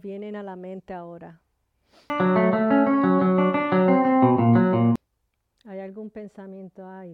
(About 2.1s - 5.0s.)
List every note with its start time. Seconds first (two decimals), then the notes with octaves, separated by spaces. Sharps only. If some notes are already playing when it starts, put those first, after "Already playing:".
Already playing: D4
2.20 F#3
2.36 A3
2.53 A3
2.71 C#4
2.86 C#4
3.04 F#3
3.21 F#3
3.38 D4
3.54 D4
3.72 F#3
3.88 C4
4.05 C4
4.22 B2
4.38 A#2
4.55 F#3
4.73 A#2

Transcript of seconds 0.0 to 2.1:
vienen a la mente ahora?